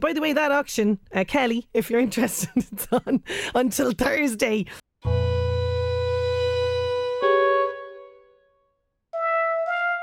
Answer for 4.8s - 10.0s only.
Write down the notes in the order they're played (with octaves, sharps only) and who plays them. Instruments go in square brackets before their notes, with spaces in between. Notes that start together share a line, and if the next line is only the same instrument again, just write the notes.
[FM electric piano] F2 A#2 [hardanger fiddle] B4
[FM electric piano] G4 G#4 [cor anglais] C#5
[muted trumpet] E5
F5